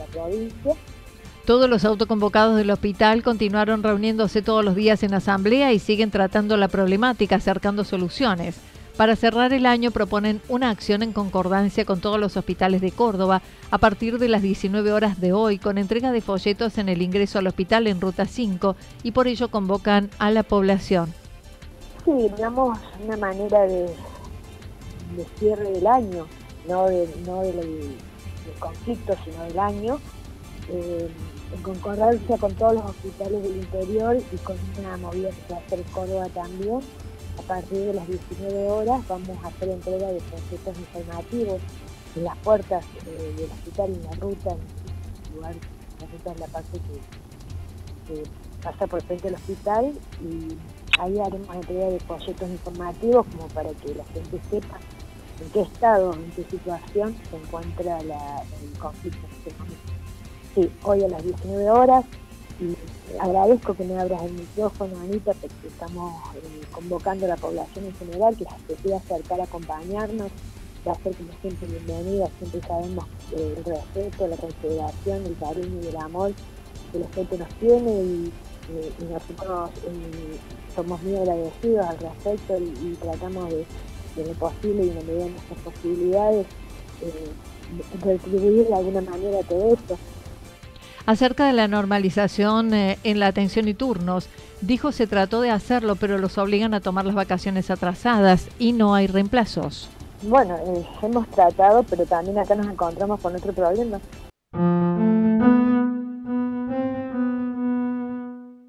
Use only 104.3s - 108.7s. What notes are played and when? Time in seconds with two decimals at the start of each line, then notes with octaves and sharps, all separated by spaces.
104.55 F3
104.97 A3
105.40 B3
106.26 B3
106.69 C4
107.11 B3
107.54 B3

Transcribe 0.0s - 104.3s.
la provincia. Todos los autoconvocados del hospital continuaron reuniéndose todos los días en asamblea y siguen tratando la problemática, acercando soluciones. Para cerrar el año proponen una acción en concordancia con todos los hospitales de Córdoba a partir de las 19 horas de hoy con entrega de folletos en el ingreso al hospital en Ruta 5 y por ello convocan a la población. Sí, digamos una manera de, cierre del año, no, no del, conflicto, sino del año, eh, en concordancia con todos los hospitales del interior y con una movida que va a hacer Córdoba también a partir de las 19 horas vamos a hacer entrega de proyectos informativos en las puertas eh, del hospital en la ruta, en el lugar, la ruta es la parte que, pasa por frente del hospital y ahí haremos entrega de proyectos informativos como para que la gente sepa en qué estado, en qué situación se encuentra el conflicto. Sí, hoy a las 19 horas y agradezco que me abras el micrófono, Anita, porque estamos eh, convocando a la población en general que se quiera acercar a acompañarnos, va a ser como siempre bienvenida, siempre sabemos el respeto, la consideración, el cariño y el amor que la gente nos tiene y, eh, nosotros eh, somos muy agradecidos al respecto y, tratamos de, de, lo posible y en la medida de nuestras posibilidades retribuir de alguna manera todo esto. Acerca de la normalización en la atención y turnos, dijo se trató de hacerlo, pero los obligan a tomar las vacaciones atrasadas y no hay reemplazos. Bueno, hemos tratado, pero también acá nos encontramos con otro problema